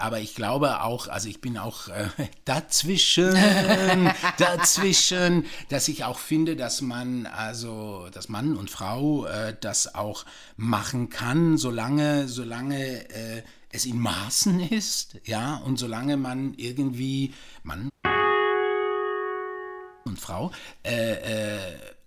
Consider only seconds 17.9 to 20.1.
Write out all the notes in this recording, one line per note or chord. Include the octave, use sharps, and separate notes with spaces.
F#4 G#4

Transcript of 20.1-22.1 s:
und Frau, äh, äh,